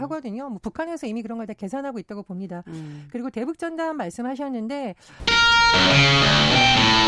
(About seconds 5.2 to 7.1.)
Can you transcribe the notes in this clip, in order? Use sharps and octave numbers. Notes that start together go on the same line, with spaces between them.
A#4
F#2
C#3
D2
B2 G5
A2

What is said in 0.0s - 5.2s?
하거든요. 뭐 북한에서 이미 그런 걸 다 계산하고 있다고 봅니다. 음. 그리고 대북 전단 말씀하셨는데